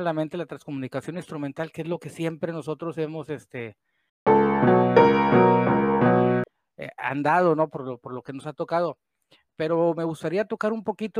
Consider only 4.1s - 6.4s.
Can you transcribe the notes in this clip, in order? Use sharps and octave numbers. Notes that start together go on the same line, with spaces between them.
C#2 A4
B2 F#3
C#2 A#4
B2 F#3
C#2
B2 F#3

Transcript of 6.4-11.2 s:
eh, andado, ¿no? Por lo, por lo que nos ha tocado pero me gustaría tocar un poquito